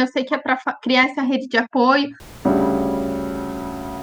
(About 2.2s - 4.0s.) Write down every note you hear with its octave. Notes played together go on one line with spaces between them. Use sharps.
D2 C#3 G3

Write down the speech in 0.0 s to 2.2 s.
Eu sei que é para criar essa rede de apoio.